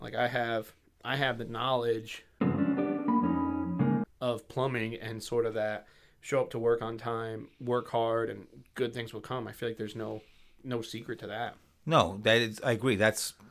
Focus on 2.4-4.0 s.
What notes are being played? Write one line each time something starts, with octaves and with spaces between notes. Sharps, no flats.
G2 C#3 F3 G#3 B3 C4
C#4 D4
B3 D4 G4 D5
A#3 B5
F2 C#4 D#4
C#3 G#3 A#3 D#4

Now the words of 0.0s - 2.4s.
Like I have, I have the knowledge